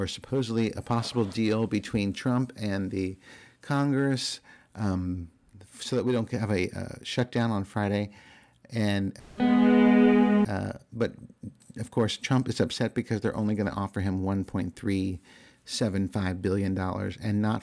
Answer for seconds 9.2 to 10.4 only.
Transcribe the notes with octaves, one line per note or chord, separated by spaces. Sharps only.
G#3 B3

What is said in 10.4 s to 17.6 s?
uh, but of course, Trump is upset because they're only going to offer him 1.3 seven five billion dollars, and not